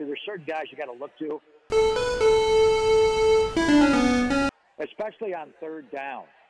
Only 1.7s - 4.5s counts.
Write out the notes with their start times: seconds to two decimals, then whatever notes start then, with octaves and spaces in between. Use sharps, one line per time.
1.72 A4
1.96 B4
2.21 A4
3.57 E4
3.68 D4
3.81 C#4
3.93 B3
4.30 C#4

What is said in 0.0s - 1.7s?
There's certain guys you got to look to,